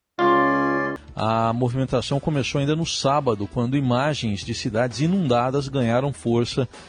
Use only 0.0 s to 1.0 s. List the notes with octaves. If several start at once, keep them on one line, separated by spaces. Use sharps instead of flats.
C#2 C#4 F4 D5 C6